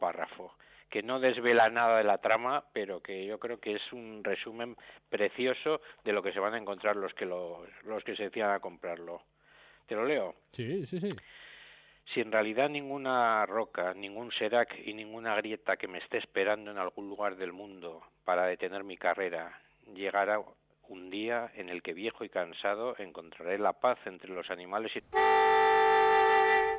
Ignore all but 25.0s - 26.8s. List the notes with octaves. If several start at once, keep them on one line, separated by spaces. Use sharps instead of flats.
G4 A4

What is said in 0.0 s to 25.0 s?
párrafo, que no desvela nada de la trama, pero que yo creo que es un resumen precioso de lo que se van a encontrar los que, lo, los que se decidan a comprarlo. ¿Te lo leo? Sí, sí, sí. Si en realidad ninguna roca, ningún serac y ninguna grieta que me esté esperando en algún lugar del mundo para detener mi carrera llegara un día en el que viejo y cansado encontraré la paz entre los animales y